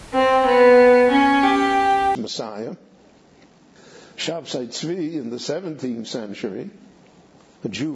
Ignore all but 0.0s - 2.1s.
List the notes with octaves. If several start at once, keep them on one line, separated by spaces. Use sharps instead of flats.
C4
B3
C#4
G4